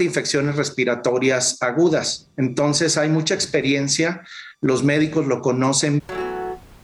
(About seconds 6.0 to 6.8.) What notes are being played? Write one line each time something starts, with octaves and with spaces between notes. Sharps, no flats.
E3 F#3 A3 B3 F#4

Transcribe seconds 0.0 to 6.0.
infecciones respiratorias agudas. Entonces hay mucha experiencia, los médicos lo conocen